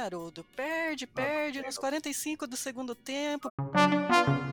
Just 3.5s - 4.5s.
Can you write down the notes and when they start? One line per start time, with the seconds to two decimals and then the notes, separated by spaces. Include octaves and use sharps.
3.59 C#3
3.75 F#3 D4
3.92 D4
4.09 B3 F4
4.27 C#3